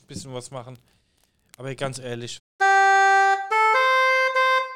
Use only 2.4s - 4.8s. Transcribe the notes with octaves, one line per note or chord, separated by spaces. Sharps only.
G4
A4
C5
C5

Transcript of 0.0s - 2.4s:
ein bisschen was machen. Aber ganz ehrlich,